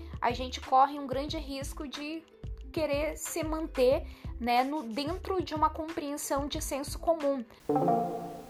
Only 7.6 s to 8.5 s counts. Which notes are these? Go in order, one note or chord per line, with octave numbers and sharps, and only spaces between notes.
D3
C4
F3
A#3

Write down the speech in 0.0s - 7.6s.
a gente corre um grande risco de querer se manter né, no, dentro de uma compreensão de senso comum,